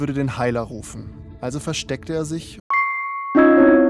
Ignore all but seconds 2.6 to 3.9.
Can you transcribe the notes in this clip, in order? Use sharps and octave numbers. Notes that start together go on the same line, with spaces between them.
C#6 C7
C#4 D#4 F4 D#5 E6 G#6
C4 E4 C#5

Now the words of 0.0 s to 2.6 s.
würde den Heiler rufen, also versteckte er sich